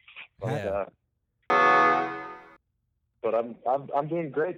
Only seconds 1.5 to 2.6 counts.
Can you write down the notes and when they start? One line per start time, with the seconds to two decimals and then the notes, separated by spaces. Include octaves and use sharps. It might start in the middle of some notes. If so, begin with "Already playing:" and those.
Already playing: E2 C#3 F#3 B3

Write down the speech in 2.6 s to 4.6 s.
but I'm I'm I'm doing great.